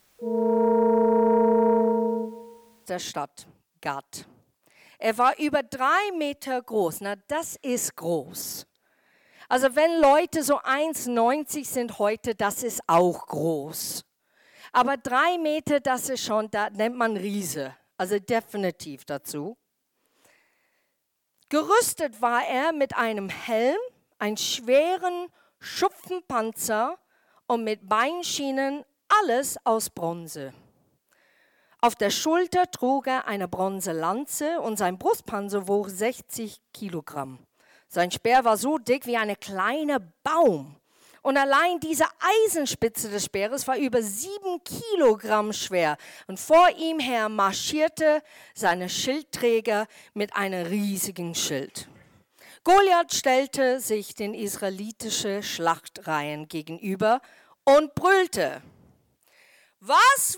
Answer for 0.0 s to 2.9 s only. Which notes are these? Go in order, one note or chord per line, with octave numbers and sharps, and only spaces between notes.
A3 A#4